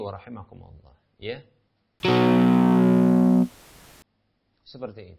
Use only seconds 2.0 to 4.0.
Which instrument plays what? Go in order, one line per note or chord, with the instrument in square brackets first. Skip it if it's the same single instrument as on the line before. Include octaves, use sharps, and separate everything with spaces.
[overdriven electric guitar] B2 F#3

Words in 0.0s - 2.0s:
wa rahimakumullah, ya.